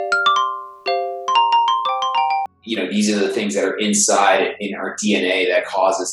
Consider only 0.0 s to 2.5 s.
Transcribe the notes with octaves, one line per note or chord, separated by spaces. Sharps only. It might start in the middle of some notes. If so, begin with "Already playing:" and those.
Already playing: G4 D5 F5
F6
D6
C6
G4 C5 F5
C6
A#5
A#5
C6
C5 G5 D6
C6
A#5
G5
G5